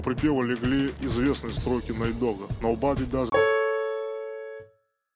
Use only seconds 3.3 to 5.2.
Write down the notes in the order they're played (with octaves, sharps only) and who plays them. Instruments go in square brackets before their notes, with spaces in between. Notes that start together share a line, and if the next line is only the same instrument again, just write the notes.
[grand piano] A4 C#5 C#6